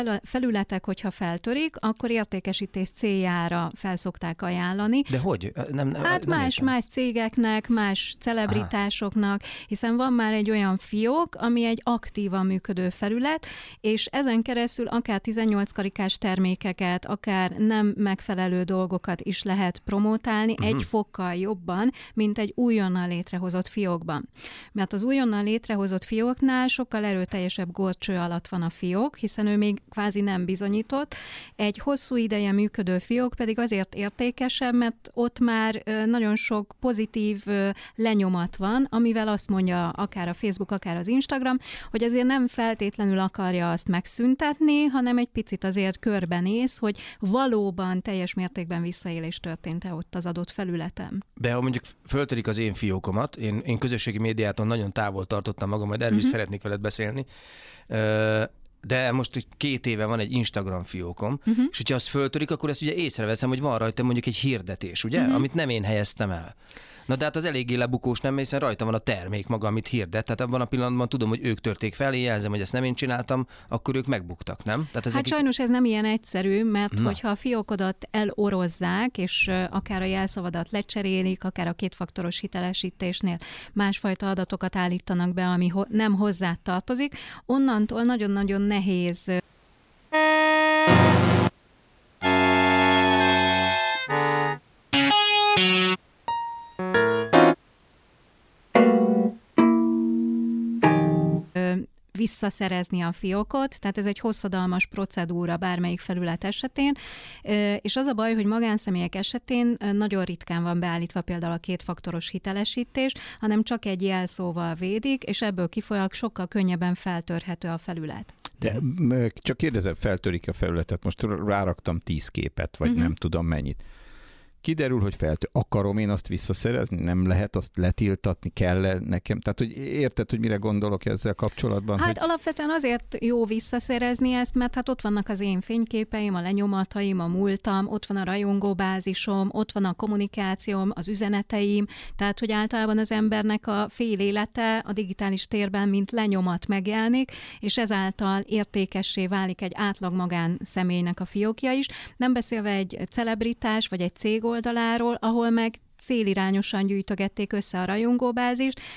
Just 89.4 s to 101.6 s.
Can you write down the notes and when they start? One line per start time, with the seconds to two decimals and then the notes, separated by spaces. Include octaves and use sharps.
90.14 D#4
90.87 G2 B2 F3
92.24 F#2 F#4 E5 F5 G#5 A5
93.21 C5
94.09 D3 B3 G#4 A#5
94.94 C#3
95.11 G#4
95.57 F#3
96.28 A#5
96.79 F#3
96.94 A2 A#4 G#6 A6
97.33 E3 C4 C#4 D#4 F4 F#4
98.75 G3 A3 A#3 F#4 B4 F5
99.58 A#3 E4
100.83 B1 F2 D#3 D#4 G4 G#5